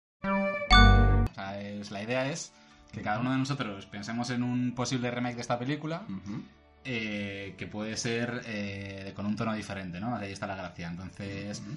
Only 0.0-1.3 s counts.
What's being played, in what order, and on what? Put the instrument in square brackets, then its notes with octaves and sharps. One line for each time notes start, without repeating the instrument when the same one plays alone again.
[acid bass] G3 [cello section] D5
[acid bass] G1 [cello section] G2 A#3 [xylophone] F#5 D6 F#6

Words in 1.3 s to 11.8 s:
O sea, es, la idea es que cada uno de nosotros pensemos en un posible remake de esta película. Eh, que puede ser eh, con un tono diferente, ¿no? Ahí está la gracia. Entonces,